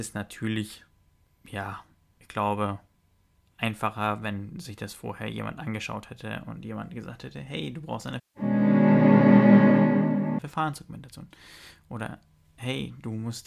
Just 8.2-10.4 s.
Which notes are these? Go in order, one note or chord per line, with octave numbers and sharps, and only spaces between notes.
B2 D#3 G#3 C#4 D4